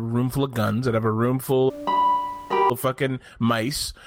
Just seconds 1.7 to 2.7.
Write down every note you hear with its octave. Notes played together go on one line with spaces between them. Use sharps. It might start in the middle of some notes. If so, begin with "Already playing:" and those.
Already playing: D4
B5
G4 A#4 B5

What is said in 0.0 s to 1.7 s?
a room full of guns. I'd have a room full